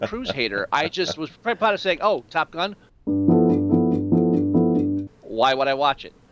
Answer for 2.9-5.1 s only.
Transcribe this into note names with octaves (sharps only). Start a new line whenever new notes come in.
G2
F3 B3 E4 A4
G2
F3 B3 E4 A4
G2
F3 B3 E4 A4
G2
F3 B3 E4 A4
G2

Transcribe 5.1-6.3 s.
why would I watch it?"